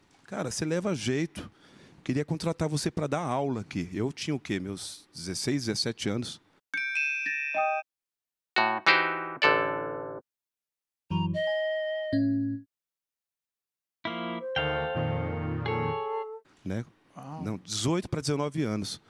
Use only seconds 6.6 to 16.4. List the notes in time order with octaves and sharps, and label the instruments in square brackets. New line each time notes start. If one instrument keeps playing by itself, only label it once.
[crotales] G6 D7 [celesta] C#7
[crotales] D#7 E7
[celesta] A6 A#6
D#5 G5 D#6
[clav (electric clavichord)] A2 F#4
E3 D#4 F#4 G4 C5
A1 D3 A4 D5
[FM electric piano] F#2 E3 F#3 [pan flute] A#5
[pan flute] D#5
[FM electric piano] G#5
A2 C#4
[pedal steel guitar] F3 A#3 E4
[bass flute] C5
[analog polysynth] D2 D#3 [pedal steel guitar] A4 F5 G5
[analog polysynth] F2 A#2 D#3
[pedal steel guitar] G#4 C#5 [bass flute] A4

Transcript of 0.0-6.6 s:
cara, você leva jeito. Queria contratar você para dar aula aqui. Eu tinha o quê? Meus 16, 17 anos,